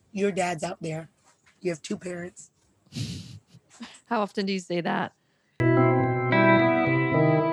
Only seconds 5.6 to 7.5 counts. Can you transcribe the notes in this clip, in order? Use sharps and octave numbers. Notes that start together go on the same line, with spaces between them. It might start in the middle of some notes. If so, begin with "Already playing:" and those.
Already playing: B2 E4
C4
B2
G3 E4
B3
C3
D#3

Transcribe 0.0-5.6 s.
your dad's out there. You have two parents. How often do you say that?